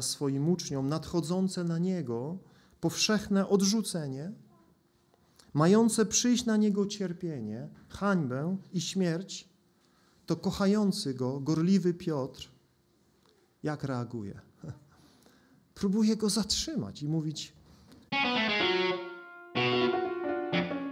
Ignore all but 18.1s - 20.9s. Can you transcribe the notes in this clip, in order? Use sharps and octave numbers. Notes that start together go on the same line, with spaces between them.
C#4
B3
A3
G#3
F#3 F4
B2 F#4
F#4
F4
F#4
F4
D4
F4
F2 D4
C#4